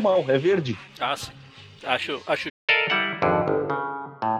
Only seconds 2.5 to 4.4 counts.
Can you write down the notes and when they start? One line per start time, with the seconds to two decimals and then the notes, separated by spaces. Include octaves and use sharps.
2.69 A4 A#4 D5 D#5 F5 A5
2.90 G3 E4 E5 F#5
3.22 G#1 F2 D3
3.48 G1
3.70 C#3
4.22 A2